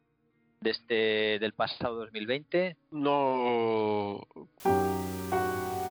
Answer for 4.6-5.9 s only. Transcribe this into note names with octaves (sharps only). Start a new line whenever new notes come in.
F#2 D#3 F#3 G4 G5
F#4 F#5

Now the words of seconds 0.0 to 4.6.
de este, del pasado 2020? No,